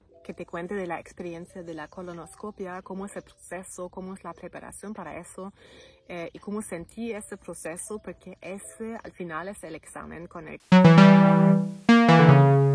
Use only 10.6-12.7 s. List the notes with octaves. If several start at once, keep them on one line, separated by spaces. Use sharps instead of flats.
F#3
E3
G3
A#3
E3
D3
C#3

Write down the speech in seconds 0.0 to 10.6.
que te cuente de la experiencia de la colonoscopia, cómo es el proceso, cómo es la preparación para eso eh, y cómo sentí ese proceso, porque ese al final es el examen con el